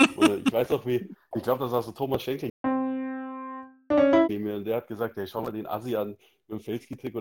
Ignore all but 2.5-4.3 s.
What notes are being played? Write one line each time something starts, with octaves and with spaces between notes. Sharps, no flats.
C4
D4
C#4
E4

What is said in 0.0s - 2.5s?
Oder ich weiß auch wie, ich glaube, da saß so Thomas Schenkel